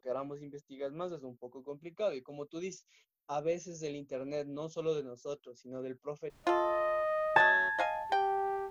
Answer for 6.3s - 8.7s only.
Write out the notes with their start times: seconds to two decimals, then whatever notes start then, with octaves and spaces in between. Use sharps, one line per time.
6.47 F4 A4 D#5
7.36 F#3 A3 C#4 A5 G#6
7.79 D#5 F5 G#5
8.12 G4 G5